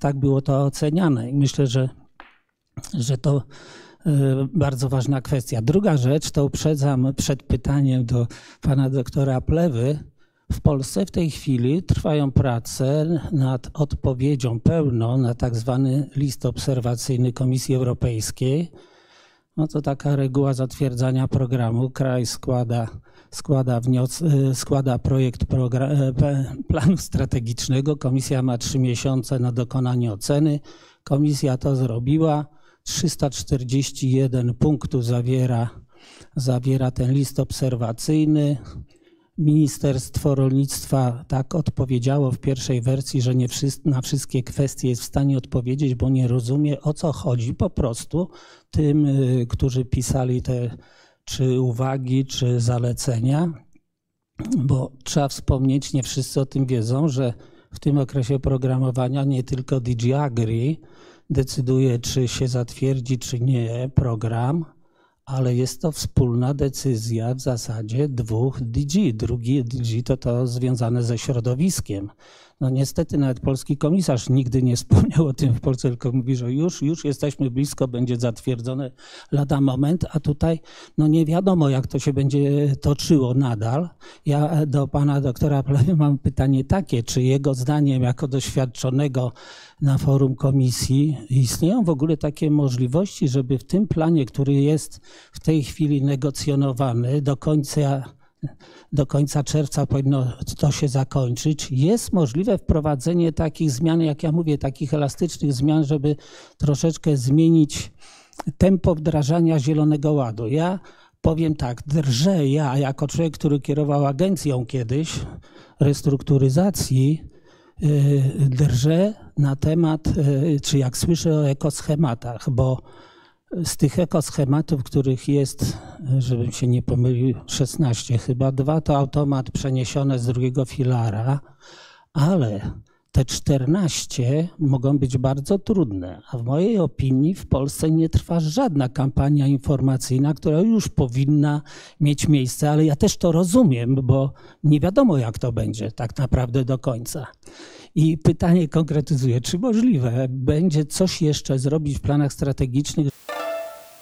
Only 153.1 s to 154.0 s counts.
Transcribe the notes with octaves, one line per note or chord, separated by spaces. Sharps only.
D5 E5 F5 A5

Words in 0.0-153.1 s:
tak było to oceniane i myślę, że, że to e, bardzo ważna kwestia. Druga rzecz, to uprzedzam przed pytaniem do pana doktora Plewy, w Polsce w tej chwili trwają prace nad odpowiedzią pełną na tak zwany list obserwacyjny Komisji Europejskiej. No to taka reguła zatwierdzania programu. Kraj składa, składa, wnios, y, składa projekt y, planu strategicznego. Komisja ma trzy miesiące na dokonanie oceny. Komisja to zrobiła. 341 punktów zawiera, zawiera ten list obserwacyjny. Ministerstwo Rolnictwa tak odpowiedziało w pierwszej wersji, że nie na wszystkie kwestie jest w stanie odpowiedzieć, bo nie rozumie o co chodzi. Po prostu tym, y, którzy pisali te czy uwagi, czy zalecenia, bo trzeba wspomnieć, nie wszyscy o tym wiedzą, że w tym okresie programowania nie tylko DG Agri decyduje, czy się zatwierdzi, czy nie program, ale jest to wspólna decyzja w zasadzie dwóch DG. Drugi DG to to związane ze środowiskiem. No niestety nawet polski komisarz nigdy nie wspomniał o tym w Polsce, tylko mówi, że już, już jesteśmy blisko, będzie zatwierdzone lada moment, a tutaj no nie wiadomo, jak to się będzie toczyło nadal. Ja do pana doktora Plewy mam pytanie takie, czy jego zdaniem jako doświadczonego na forum komisji istnieją w ogóle takie możliwości, żeby w tym planie, który jest w tej chwili negocjonowany do końca do końca czerwca powinno to się zakończyć. Jest możliwe wprowadzenie takich zmian, jak ja mówię, takich elastycznych zmian, żeby troszeczkę zmienić tempo wdrażania Zielonego Ładu. Ja powiem tak, drżę ja jako człowiek, który kierował agencją kiedyś restrukturyzacji, drżę na temat, y, czy jak słyszę o ekoschematach, bo z tych ekoschematów, których jest, żebym się nie pomylił, 16 chyba, dwa to automat przeniesione z drugiego filara, ale te 14 mogą być bardzo trudne, a w mojej opinii w Polsce nie trwa żadna kampania informacyjna, która już powinna mieć miejsce, ale ja też to rozumiem, bo nie wiadomo jak to będzie tak naprawdę do końca. I pytanie konkretyzuję, czy możliwe będzie coś jeszcze zrobić w planach strategicznych,